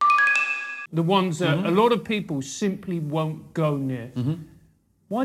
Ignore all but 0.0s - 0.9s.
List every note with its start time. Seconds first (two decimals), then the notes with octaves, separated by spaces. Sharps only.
0.01 D6
0.10 D#7
0.18 G#6
0.27 D#7
0.36 E7